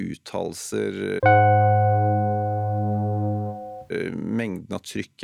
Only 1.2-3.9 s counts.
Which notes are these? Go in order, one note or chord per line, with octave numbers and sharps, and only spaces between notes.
G#2 C5 F#5